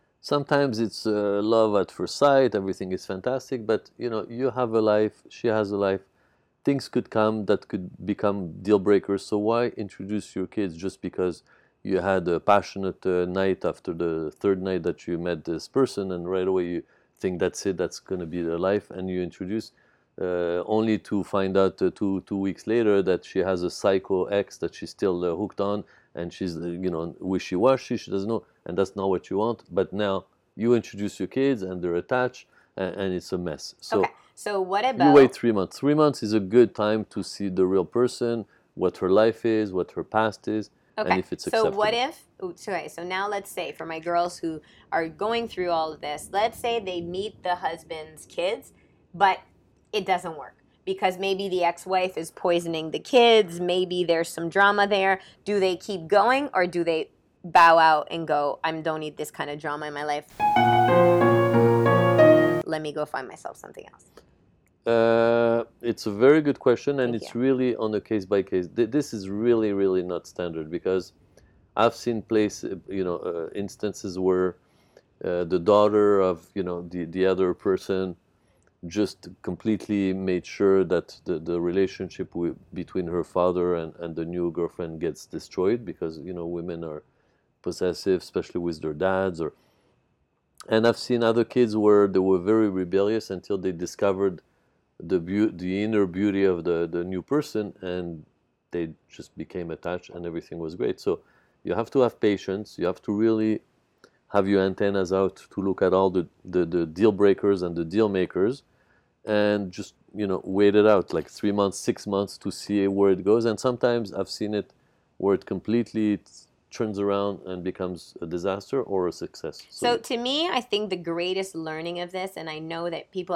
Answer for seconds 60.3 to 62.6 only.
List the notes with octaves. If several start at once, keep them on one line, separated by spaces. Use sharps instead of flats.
G#5
A#2 F#5
F#5
F3 C5
A#2 C#5
A#2 A#4
F3 C#5
D#3 D#5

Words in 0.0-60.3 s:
sometimes it's uh, love at first sight, everything is fantastic, but you know, you have a life, she has a life. things could come that could become deal breakers. So why introduce your kids just because you had a passionate uh, night after the third night that you met this person, and right away you think that's it, that's going to be their life, and you introduce uh, only to find out uh, two two weeks later that she has a psycho ex that she's still uh, hooked on, and she's uh, you know wishy washy. She doesn't know, and that's not what you want. But now you introduce your kids, and they're attached, and, and it's a mess. So. okay. So what about You wait three months. Three months is a good time to see the real person, what her life is, what her past is, Okay. and if it's so what if? Okay. So now let's say for my girls who are going through all of this, let's say they meet the husband's kids, but it doesn't work because maybe the ex-wife is poisoning the kids. Maybe there's some drama there. Do they keep going or do they bow out and go? I don't need this kind of drama in my life.